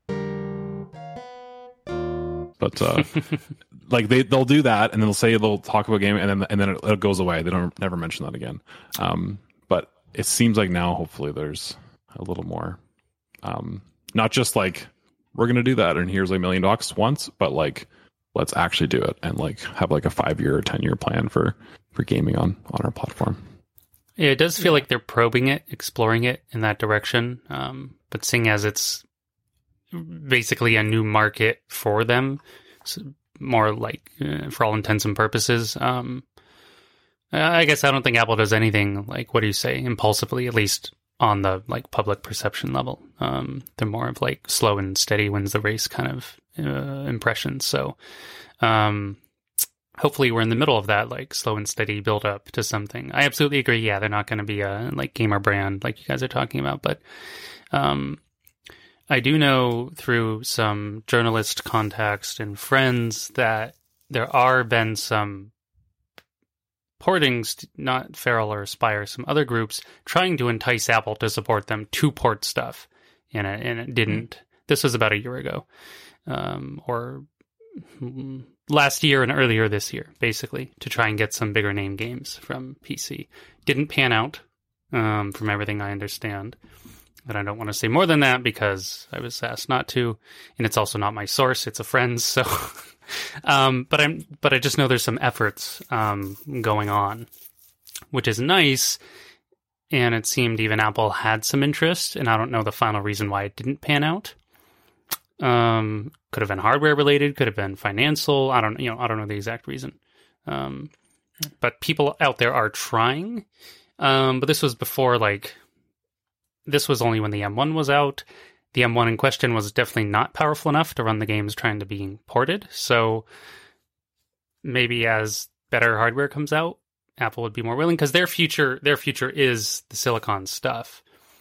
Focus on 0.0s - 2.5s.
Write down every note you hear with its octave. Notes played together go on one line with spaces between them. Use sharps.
F2 D3 G3 A#4
D#3 C#5 F5
B3
D#2 F4 D5